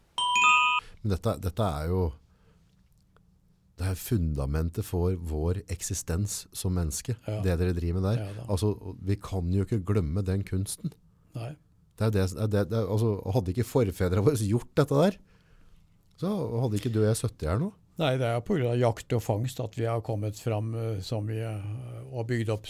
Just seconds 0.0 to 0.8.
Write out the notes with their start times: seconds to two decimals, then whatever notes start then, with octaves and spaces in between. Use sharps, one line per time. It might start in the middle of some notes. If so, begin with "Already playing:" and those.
0.18 B5 G7
0.36 D#7
0.42 D#6 E7
0.49 F7
0.57 F#7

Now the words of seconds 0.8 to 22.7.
Men dette, dette er jo det er fundamentet for vår eksistens som menneske, Ja. det dere driver med der. Ja altså, vi kan jo ikke glemme den kunsten. Nei. Det er det, det, altså, hadde ikke forfedrene våre gjort dette der, så hadde ikke du og jeg sittet her nå. Nei, det er pga. jakt og fangst at vi har kommet fram eh, som vi eh, og bygd opp